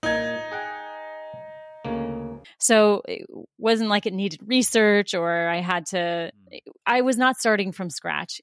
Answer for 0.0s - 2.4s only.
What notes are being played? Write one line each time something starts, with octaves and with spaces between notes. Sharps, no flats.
A#2 D#4 G#6
G#4 F#5 G5
D2 C#3 A#3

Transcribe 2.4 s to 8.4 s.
So it wasn't like it needed research or I had to, hmm. I was not starting from scratch.